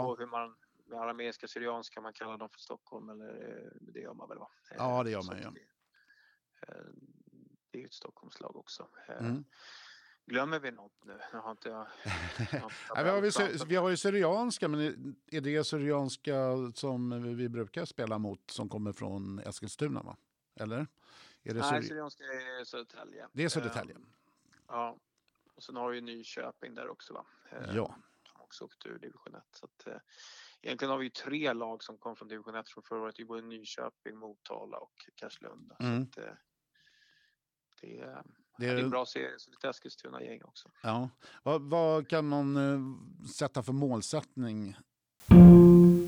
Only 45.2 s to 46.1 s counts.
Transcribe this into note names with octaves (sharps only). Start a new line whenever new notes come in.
F3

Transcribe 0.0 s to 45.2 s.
på hur man arameiska syrianska man kallar dem för Stockholm eller eh, det gör man väl va? Ja, det gör man, att ja. Det, eh, det är ju ett Stockholmslag också. Eh, Mm. Glömmer vi något nu? Nu har inte jag... Nej, vi, har ju, sy- vi har ju syrianska, men är det syrianska som vi brukar spela mot som kommer från Eskilstuna? Va? Eller? Är det, Nej, syri- Syrianska är Södertälje. det är Södertälje? Ja. Och sen har vi ju Nyköping där också va? Ja. Också åkte ur division 1. Så att, eh, egentligen har vi ju tre lag som kom från division 1 från förra året. Det är både Nyköping, Motala och Karlslund. Mm. Så att, eh, det, är, Det det är en bra serie, så lite Eskilstuna-gäng också. ja. vad, vad kan man eh, sätta för målsättning